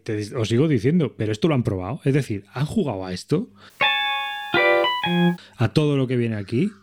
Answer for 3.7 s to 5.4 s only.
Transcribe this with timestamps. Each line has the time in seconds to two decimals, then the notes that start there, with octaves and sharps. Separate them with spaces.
3.81 C#5 G#5 A5
4.54 F4 G4 B4 D5
4.84 B5
5.04 F3 G#5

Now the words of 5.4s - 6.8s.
¿A todo lo que viene aquí?